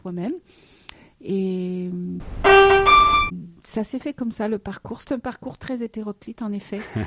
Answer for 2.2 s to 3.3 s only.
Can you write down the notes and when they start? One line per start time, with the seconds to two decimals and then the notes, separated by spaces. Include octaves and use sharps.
2.44 G4
2.86 D6